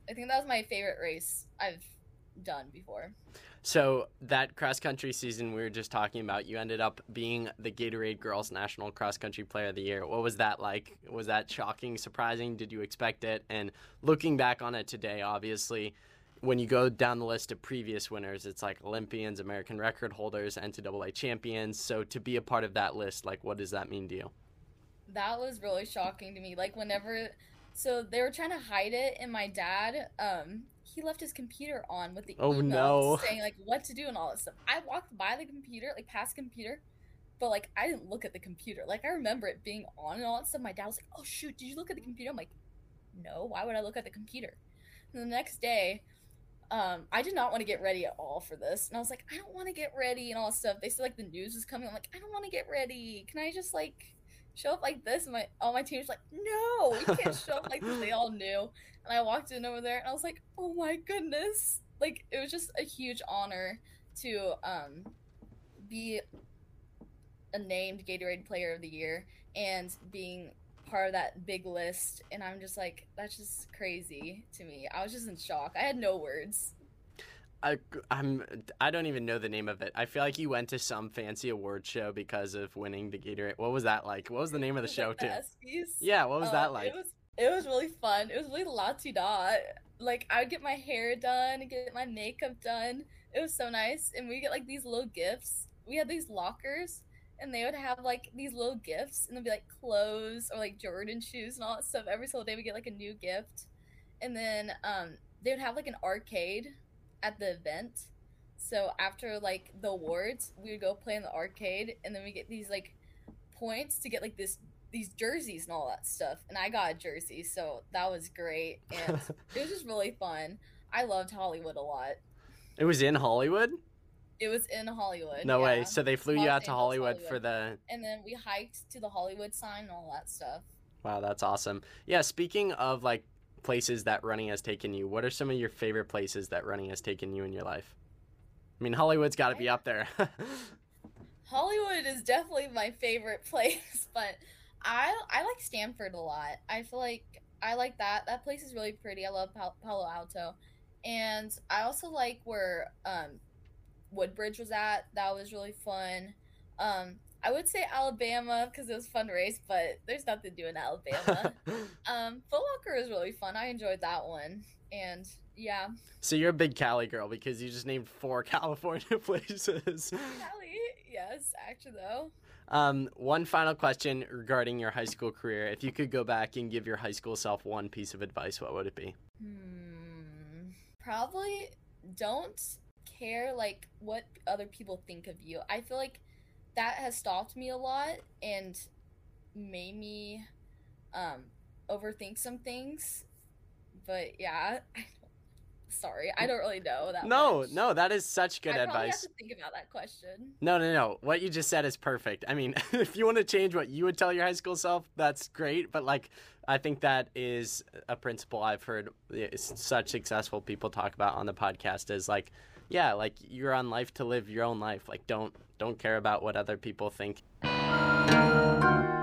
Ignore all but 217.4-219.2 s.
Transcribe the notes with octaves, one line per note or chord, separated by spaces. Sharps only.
D2 B4
D#4 F6
D#3 A#3
F4 F#4 G5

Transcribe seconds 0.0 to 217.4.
I think that was my favorite race I've done before. So that cross country season we were just talking about, you ended up being the Gatorade Girls National Cross Country Player of the Year. What was that like? Was that shocking, surprising? Did you expect it? And looking back on it today, obviously, when you go down the list of previous winners, it's like Olympians, American record holders, NCAA champions. So to be a part of that list, like, what does that mean to you? That was really shocking to me. Like, whenever, so they were trying to hide it, and my dad, um, he left his computer on with the oh no saying like what to do and all this stuff. I walked by the computer, like past computer, but like I didn't look at the computer. Like I remember it being on and all that stuff. My dad was like, "Oh shoot, did you look at the computer?" I'm like, "No, why would I look at the computer?" And the next day, um, I did not want to get ready at all for this. And I was like, I don't want to get ready and all this stuff. They said like the news was coming. I'm like, I don't want to get ready. Can I just like show up like this? And my all my team's like, no, you can't show up like this. They all knew. And I walked in over there and I was like, oh my goodness. Like it was just a huge honor to um be a named Gatorade player of the year and being part of that big list and i'm just like that's just crazy to me i was just in shock i had no words I, I'm I don't even know the name of it. I feel like you went to some fancy award show because of winning the Gatorade. What was that like? What was the name of the show too? Yeah, what was um, that like? It was it was really fun. It was really la ti da. Like I would get my hair done, get my makeup done. It was so nice, and we get like these little gifts. We had these lockers and they would have like these little gifts and they'd be like clothes or like Jordan shoes and all that stuff. Every single day we get like a new gift. And then um they would have like an arcade at the event. So after like the awards, we would go play in the arcade and then we get these like points to get like this these jerseys and all that stuff. And I got a jersey, so that was great and it was just really fun. I loved Hollywood a lot. It was in Hollywood? It was in Hollywood. No yeah. way. So they flew Los you out to Hollywood, Hollywood, for the. And then we hiked to the Hollywood sign and all that stuff. Wow, that's awesome. Yeah, speaking of like places that running has taken you, what are some of your favorite places that running has taken you in your life? I mean, Hollywood's got to be up there. Hollywood is definitely my favorite place, but I I like Stanford a lot. I feel like I like that. That place is really pretty. I love Palo Alto, and I also like where um, Woodbridge was at. That was really fun. Um, I would say Alabama because it was fun race, but there's nothing to do in Alabama. um, Foot Locker is really fun. I enjoyed that one, and yeah. So you're a big Cali girl because you just named four California places. Cali, yes, actually though. Um, one final question regarding your high school career. If you could go back and give your high school self one piece of advice, what would it be? Hmm, probably don't care like what other people think of you. I feel like that has stopped me a lot and made me um, overthink some things. But yeah, sorry, I don't really know that. No, much. no, that is such good I advice. Have to think about that question. No, no, no. What you just said is perfect. I mean, if you want to change what you would tell your high school self, that's great. But like, I think that is a principle I've heard such successful people talk about on the podcast. Is like, yeah, like you're on life to live your own life. Like, don't don't care about what other people think.